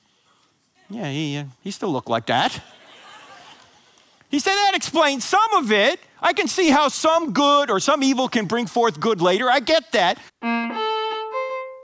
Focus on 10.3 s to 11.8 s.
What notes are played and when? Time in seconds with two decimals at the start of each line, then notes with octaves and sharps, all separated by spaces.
10.43 A#3
10.73 A4
11.32 C5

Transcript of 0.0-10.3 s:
Yeah, he, uh, he still looked like that. He said that explains some of it. I can see how some good or some evil can bring forth good later. I get that.